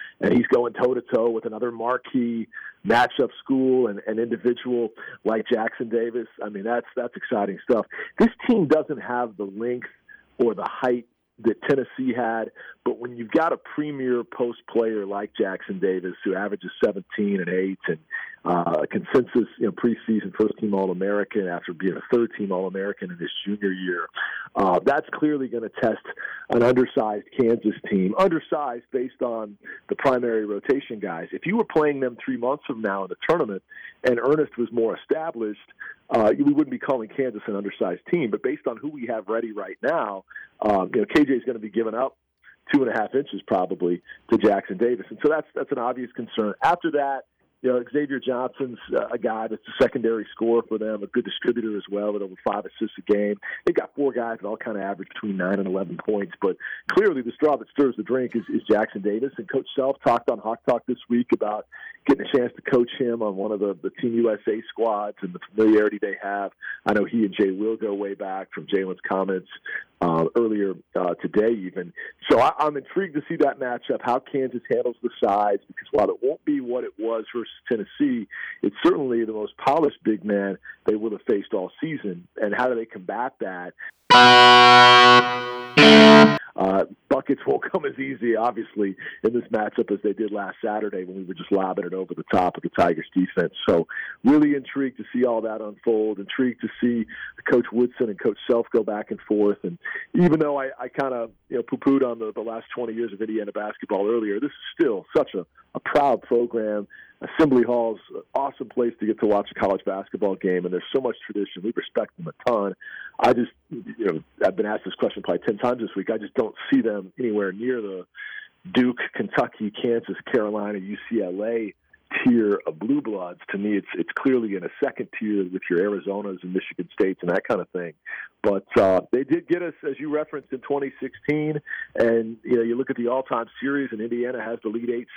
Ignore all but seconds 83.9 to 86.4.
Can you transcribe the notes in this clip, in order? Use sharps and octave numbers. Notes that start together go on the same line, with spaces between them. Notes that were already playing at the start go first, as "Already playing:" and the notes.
F#4 B4
D3 A3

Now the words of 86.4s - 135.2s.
Uh, buckets won't come as easy, obviously, in this matchup as they did last Saturday when we were just lobbing it over the top of the Tigers defense. So really intrigued to see all that unfold, intrigued to see Coach Woodson and Coach Self go back and forth. And even though I, I kind of you know poo-pooed on the, the last 20 years of Indiana basketball earlier, this is still such a, a proud program. Assembly Hall's an awesome place to get to watch a college basketball game, and there's so much tradition. We respect them a ton. I just, you know, I've been asked this question probably 10 times this week. I just don't see them anywhere near the Duke, Kentucky, Kansas, Carolina, UCLA tier of blue bloods. To me, it's it's clearly in a second tier with your Arizonas and Michigan States and that kind of thing. But uh, they did get us, as you referenced, in 2016, and you know you look at the all-time series, and Indiana has the lead eight